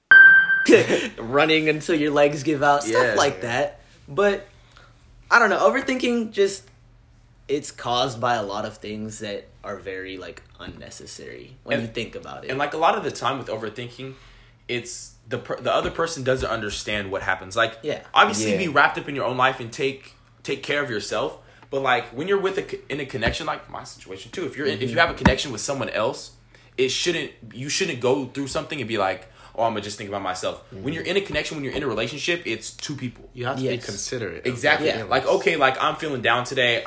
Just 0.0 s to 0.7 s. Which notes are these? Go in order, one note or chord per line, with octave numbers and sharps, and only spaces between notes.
G6